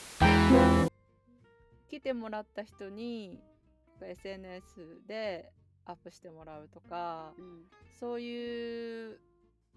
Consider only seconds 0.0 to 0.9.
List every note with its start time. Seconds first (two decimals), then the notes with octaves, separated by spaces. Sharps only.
0.22 E2 E3 G#3 G5 A#5
0.50 C4 F4 B4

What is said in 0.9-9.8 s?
来てもらった人に SNS で アップしてもらうとか、うん、そういう